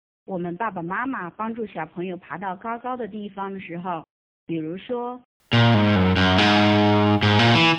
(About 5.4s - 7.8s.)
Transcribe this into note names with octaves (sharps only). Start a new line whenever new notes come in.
A#2
G#2
F#2
F#2
G#2
G#2
A#2
E3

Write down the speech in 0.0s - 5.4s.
我们爸爸妈妈帮助小朋友爬到高高的地方的时候，比如说。